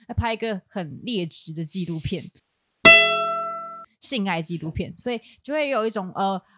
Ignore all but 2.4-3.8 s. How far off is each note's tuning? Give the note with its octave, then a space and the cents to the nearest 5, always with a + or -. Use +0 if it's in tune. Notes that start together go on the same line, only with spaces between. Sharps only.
E5 +25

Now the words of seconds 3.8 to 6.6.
性爱纪录片，所以就会有一种呃，